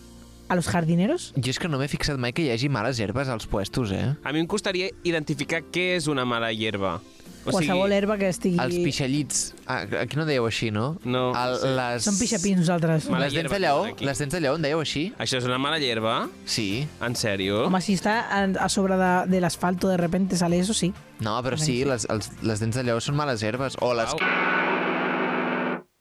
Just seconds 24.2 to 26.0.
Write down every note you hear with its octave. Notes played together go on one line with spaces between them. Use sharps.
E2 F#3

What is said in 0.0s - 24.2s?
¿A los jardineros? Jo és que no m'he fixat mai que hi hagi males herbes als puestos, eh? A mi em costaria identificar què és una mala hierba. O Qualsevol herba que estigui... Els pixallits. Ah, aquí no dèieu així, no? No, El, sí. les... Són pixapins nosaltres. Mala les dents de lleó, les dents de lleó en dèieu així? Això és una mala hierba? Sí. En sèrio? Home, si està a, sobre de, de l'asfalto de repente sale eso, sí. No, però sí, sí. les, els, les dents de lleó són males herbes. O les Au.